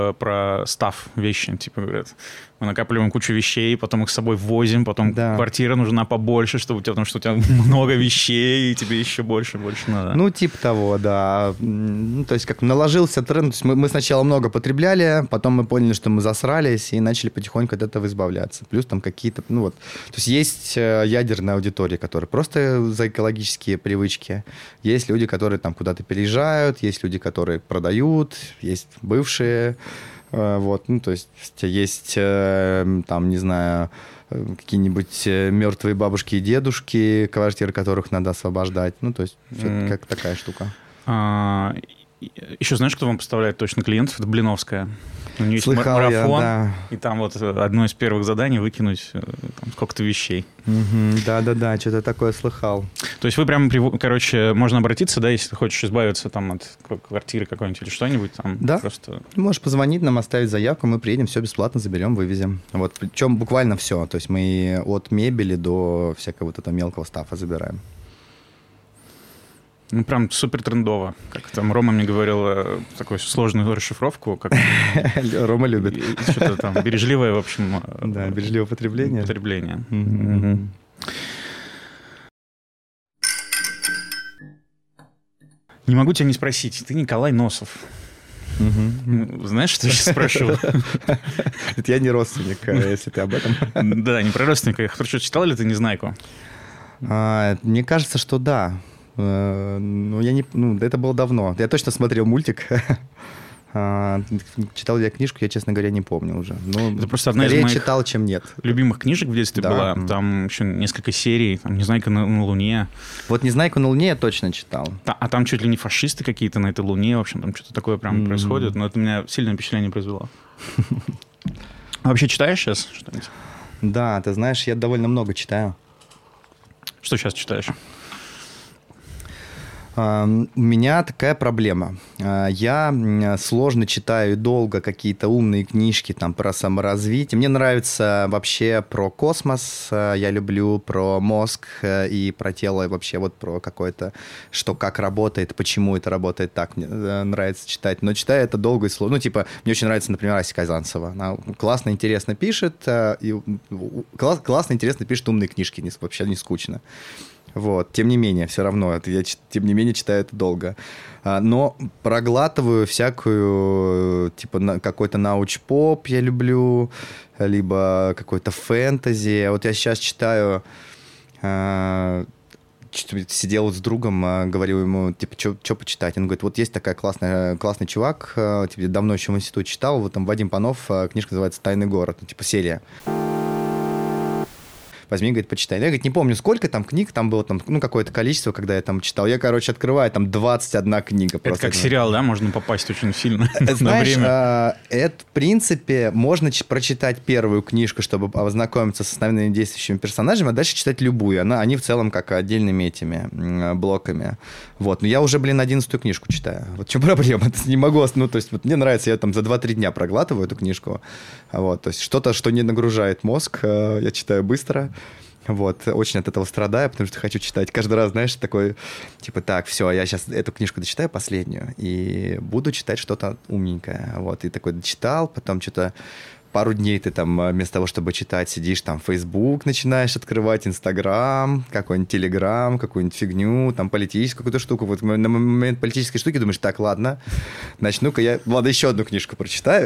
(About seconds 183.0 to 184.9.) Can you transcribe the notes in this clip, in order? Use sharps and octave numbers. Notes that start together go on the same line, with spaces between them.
D#3 A3 F4 G4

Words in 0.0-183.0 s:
про став вещи. Типа, говорят, мы накапливаем кучу вещей, потом их с собой возим, потом Да. квартира нужна побольше, чтобы у тебя, потому что у тебя много вещей, и тебе еще больше, больше надо. Ну, типа того, да. Ну, то есть, как наложился тренд. То есть мы, мы сначала много потребляли, потом мы поняли, что мы засрались, и начали потихоньку от этого избавляться. Плюс там какие-то, ну вот. То есть есть э, ядерная аудитория, которая просто за экологические привычки. Есть люди, которые там куда-то переезжают, есть люди, которые продают, есть бывшие. Э, Вот, ну, то есть есть э, там, не знаю, э, какие-нибудь мертвые бабушки и дедушки, квартиры которых надо освобождать. Ну, то есть М. как такая штука. А, еще знаешь, кто вам поставляет точно клиентов? Это Блиновская. У нее есть Слыхал ма- я, марафон, да. и там вот э, одно из первых заданий выкинуть э, там, сколько-то вещей. Да-да-да, что-то такое слыхал. То есть вы прямо, короче, можно обратиться, да, если ты хочешь избавиться там от квартиры какой-нибудь или что-нибудь там. Да. Просто Можешь позвонить нам, оставить заявку, мы приедем, все бесплатно заберем, вывезем. Вот, причем буквально все. То есть мы от мебели до всякого вот этого мелкого стафа забираем. Ну, прям супер трендово. Как там Рома мне говорил э, такую сложную расшифровку, как Рома любит. что-то там бережливое, в общем, э, Да, бережливое потребление. потребление. Не могу тебя не спросить. Ты Николай Носов. Ну, Знаешь, что я сейчас спрошу? Это я не родственник, э, если ты об этом. Да, не про родственника. Я хочу, читал ли ты «Незнайку»? А, Мне кажется, что да. Э, Ну, я не... Ну, это было давно. Я точно смотрел мультик. А, Читал я книжку, я, честно говоря, не помню уже. Ну, Это просто одна из моих- читал, чем нет. Любимых книжек в детстве Да. была. Там еще несколько серий. Там «Незнайка на, на Луне». Вот «Незнайку на Луне» я точно читал. Та- а там чуть ли не фашисты какие-то на этой Луне. В общем, там что-то такое прям Мгм. происходит. Но это меня сильное впечатление произвело. А вообще читаешь сейчас что-нибудь? Да, ты знаешь, я довольно много читаю. Что сейчас читаешь? У меня такая проблема. А, Я сложно читаю долго какие-то умные книжки там про саморазвитие. Мне нравится вообще про космос. а, Я люблю про мозг э, и про тело, и вообще вот про какое-то, что как работает, почему это работает так. Мне э, нравится читать. Но читаю это долго и сложно. Ну, типа, мне очень нравится, например, Ася Казанцева. Она классно, интересно пишет. э, И класс- классно, интересно пишет умные книжки. Вообще не скучно. Вот, тем не менее, все равно, это я, тем не менее, читаю это долго. А, Но проглатываю всякую, типа, какой-то науч-поп я люблю, либо какой-то фэнтези. Вот я сейчас читаю а, сидел с другом, а, говорил ему, типа, что почитать? Он говорит, вот есть такая классная, классный чувак, а, типа, давно еще в институте читал, вот там Вадим Панов, а, книжка называется «Тайный город», ну, типа, серия.